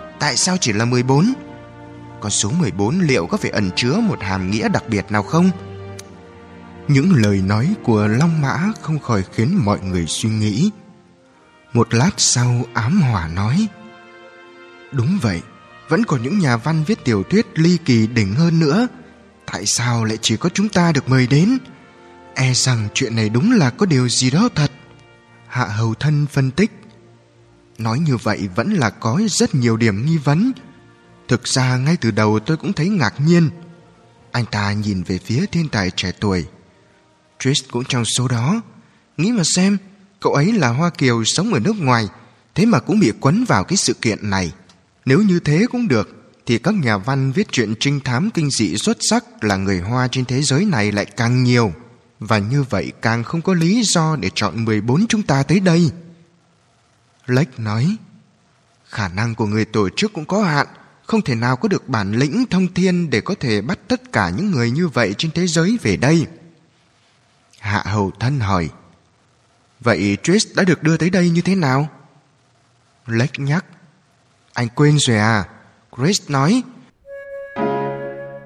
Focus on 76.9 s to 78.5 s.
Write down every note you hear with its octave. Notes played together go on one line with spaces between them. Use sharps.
C#5
C#5
C#3 G#3 F4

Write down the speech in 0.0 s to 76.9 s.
Tại sao chỉ là 14 Con số 14 liệu có phải ẩn chứa một hàm nghĩa đặc biệt nào không những lời nói của Long Mã không khỏi khiến mọi người suy nghĩ. Một lát sau ám hỏa nói Đúng vậy, vẫn còn những nhà văn viết tiểu thuyết ly kỳ đỉnh hơn nữa. Tại sao lại chỉ có chúng ta được mời đến? E rằng chuyện này đúng là có điều gì đó thật. Hạ Hầu Thân phân tích Nói như vậy vẫn là có rất nhiều điểm nghi vấn. Thực ra ngay từ đầu tôi cũng thấy ngạc nhiên. Anh ta nhìn về phía thiên tài trẻ tuổi Trish cũng trong số đó. Nghĩ mà xem, cậu ấy là Hoa Kiều sống ở nước ngoài, thế mà cũng bị quấn vào cái sự kiện này. Nếu như thế cũng được, thì các nhà văn viết chuyện trinh thám kinh dị xuất sắc là người Hoa trên thế giới này lại càng nhiều. Và như vậy càng không có lý do để chọn 14 chúng ta tới đây. Lách nói, khả năng của người tổ chức cũng có hạn, không thể nào có được bản lĩnh thông thiên để có thể bắt tất cả những người như vậy trên thế giới về đây. Hạ hầu thân hỏi Vậy Trish đã được đưa tới đây như thế nào? Lách nhắc Anh quên rồi à Chris nói,